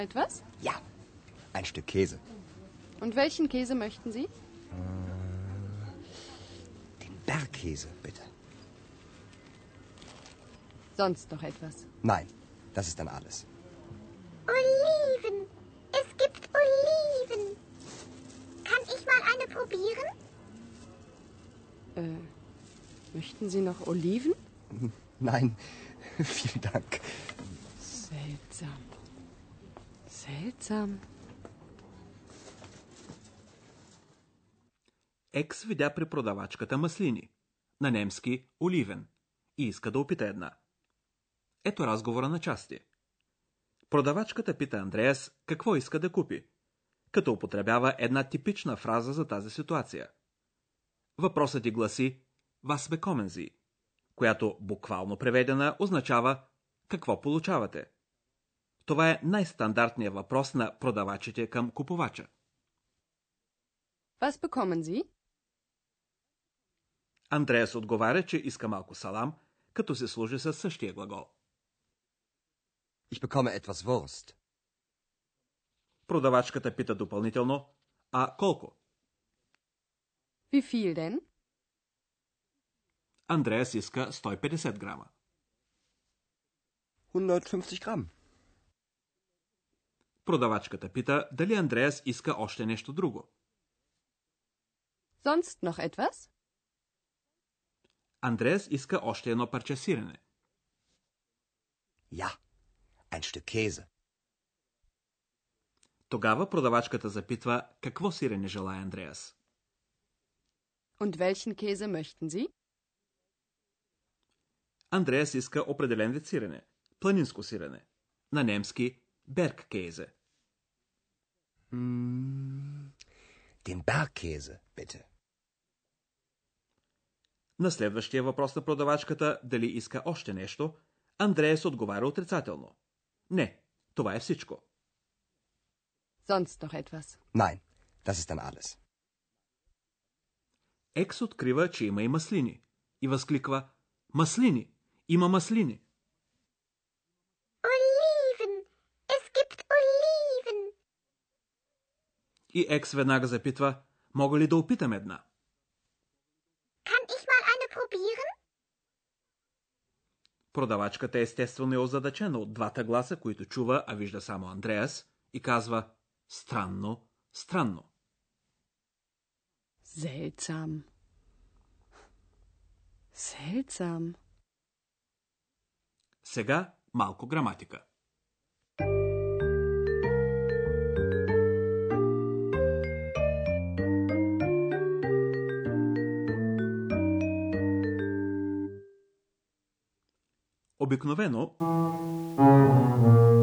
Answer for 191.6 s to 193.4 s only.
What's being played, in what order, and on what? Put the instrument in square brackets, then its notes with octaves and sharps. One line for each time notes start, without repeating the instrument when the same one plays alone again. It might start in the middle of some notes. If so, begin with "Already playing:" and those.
Already playing: [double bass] E3
C#3
B2
A#2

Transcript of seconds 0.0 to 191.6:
etwas? Ja. Ein Stück Käse. Und welchen Käse möchten Sie? Den Bergkäse, bitte. Sonst noch etwas? Nein, das ist dann alles. Oliven. Es gibt Oliven. Kann ich mal eine probieren? Äh, möchten Sie noch Oliven? Nein, vielen Dank. Seltsam. Seltsam. Екс видя при продавачката маслини, на немски оливен, и иска да опита една. Ето разговора на части. Продавачката пита Андреас какво иска да купи, като употребява една типична фраза за тази ситуация. Въпросът ти гласи «Вас бе комензи», която буквално преведена означава «Какво получавате?». Това е най-стандартният въпрос на продавачите към купувача. Was bekommen Sie? Андреас отговаря, че иска малко салам, като се служи със същия глагол. Ich bekomme etwas Wurst. Продавачката пита допълнително, а колко? Wie viel denn? Андреас иска 150 грама. 150 Gramm. Продавачката пита дали Андреас иска още нещо друго. Sonst noch etwas? Андреас иска още едно парче сирене. Ja. Ein Stück Käse. Тогава продавачката запитва какво сирене желая Андреас. Und welchen Käse möchten Sie? Андреас иска определен вид сирене. Планинско сирене. На немски Бергkäse. Den Bergkäse, bitte. На следващия въпрос на продавачката дали иска още нещо, Андреас отговаря отрицателно. Не, това е всичко. Sonst noch etwas? Nein, das ist dann alles. Екс открива, че има и маслини. И възкликва Маслини! Има маслини! Oliven. Es gibt Oliven. И Екс веднага запитва Мога ли да опитам една? Kann ich mal eine probieren? Продавачката естествено е озадачена от двата гласа, които чува, а вижда само Андреас, и казва Странно, странно. Seltsam. Seltsam. Сега малко граматика. Обикновено